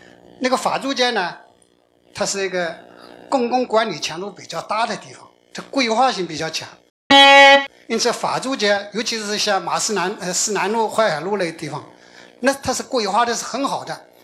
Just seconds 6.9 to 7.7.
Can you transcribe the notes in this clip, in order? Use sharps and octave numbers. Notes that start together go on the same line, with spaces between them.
C#4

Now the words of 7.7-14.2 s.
因此，法租界，尤其是像马市南、呃市南路、淮海路那地方，那它是规划的是很好的。